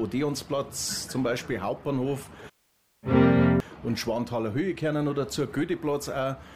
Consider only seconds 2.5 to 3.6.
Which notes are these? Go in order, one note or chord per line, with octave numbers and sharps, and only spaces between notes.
F2 C3 G3 A#3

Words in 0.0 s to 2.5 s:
Odeonsplatz zum Beispiel, Hauptbahnhof